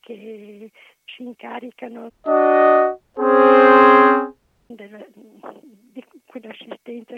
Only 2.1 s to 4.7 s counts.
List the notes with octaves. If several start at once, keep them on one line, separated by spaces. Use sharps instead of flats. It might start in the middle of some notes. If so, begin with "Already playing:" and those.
D4 F#4 D#5
C4 C#4 G#4 C5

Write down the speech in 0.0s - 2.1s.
che si incaricano